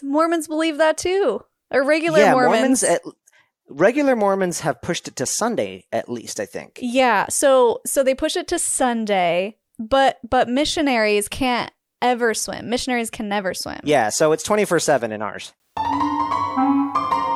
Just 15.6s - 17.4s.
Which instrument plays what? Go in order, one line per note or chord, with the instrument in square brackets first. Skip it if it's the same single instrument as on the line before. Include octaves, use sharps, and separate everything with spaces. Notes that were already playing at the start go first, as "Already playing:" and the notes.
[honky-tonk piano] A5
A#5
[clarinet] C#4 [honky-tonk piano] B5
[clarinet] D4 [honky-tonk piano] A#5 C6
[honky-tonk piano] C6
B5 C#6
[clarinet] C4
C#4
[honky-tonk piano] C6 D6
A#5 C6